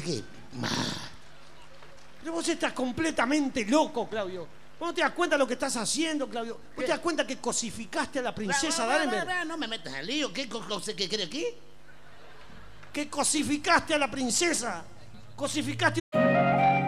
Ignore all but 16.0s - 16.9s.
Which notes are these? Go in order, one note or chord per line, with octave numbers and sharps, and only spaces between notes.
D#2 C#3 F#3 B3 D#5
F5
G#5
G5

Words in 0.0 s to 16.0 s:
que. Pero vos estás completamente loco, Claudio. ¿Vos no te das cuenta de lo que estás haciendo, Claudio? ¿Vos te das cuenta que cosificaste a la princesa bra, Darenberg? bra, No me metas en lío. ¿Qué, co- co- qué quiere aquí? Que cosificaste a la princesa. Cosificaste